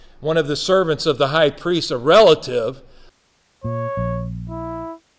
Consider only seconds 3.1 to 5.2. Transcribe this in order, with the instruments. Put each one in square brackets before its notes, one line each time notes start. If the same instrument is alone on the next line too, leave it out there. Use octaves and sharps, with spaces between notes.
[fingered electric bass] A#2 [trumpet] C#5
[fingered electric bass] A#1
[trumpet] E4